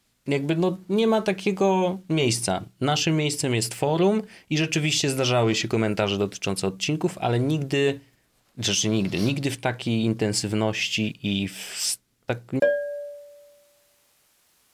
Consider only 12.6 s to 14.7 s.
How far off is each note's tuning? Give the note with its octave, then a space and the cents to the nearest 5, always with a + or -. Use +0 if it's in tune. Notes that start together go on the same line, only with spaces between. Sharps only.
D5 -25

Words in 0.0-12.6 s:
jakby no, nie ma takiego miejsca. Naszym miejscem jest forum i rzeczywiście zdarzały się komentarze dotyczące odcinków, ale nigdy, rzeczy nigdy, nigdy w takiej intensywności i w tak,